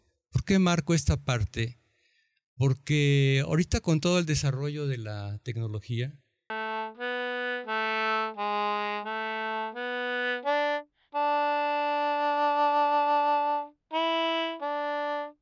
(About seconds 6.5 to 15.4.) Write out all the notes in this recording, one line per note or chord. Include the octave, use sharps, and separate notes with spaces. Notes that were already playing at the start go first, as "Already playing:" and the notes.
Already playing: A3
B3
A3
G#3
A3
B3
D4
D4
E4
D4